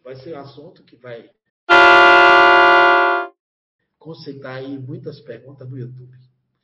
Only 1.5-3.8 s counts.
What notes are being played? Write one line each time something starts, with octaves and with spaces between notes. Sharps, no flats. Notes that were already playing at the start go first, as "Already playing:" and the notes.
D4 E4 F4 G4 C#5